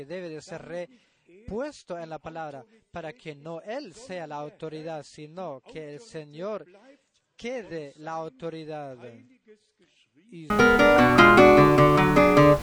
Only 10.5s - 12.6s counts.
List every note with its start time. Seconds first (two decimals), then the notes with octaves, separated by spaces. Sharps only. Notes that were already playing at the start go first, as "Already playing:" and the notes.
Already playing: G#3
10.59 B3 A#4
10.79 D4 A#4
10.98 B2 F#4
11.18 G#3 F4
11.37 D4 F#4
11.57 D3
11.78 D3
11.97 F#3
12.16 D4 G#4
12.37 D3